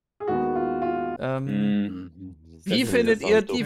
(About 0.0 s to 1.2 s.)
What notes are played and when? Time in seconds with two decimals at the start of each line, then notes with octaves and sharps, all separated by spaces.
0.20 G#4
0.28 D#2 D#3 G#3 B3 F#4
0.55 F4
0.82 F4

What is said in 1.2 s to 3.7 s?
Ähm, Hm. Mhm. Wie findet ihr die dumm.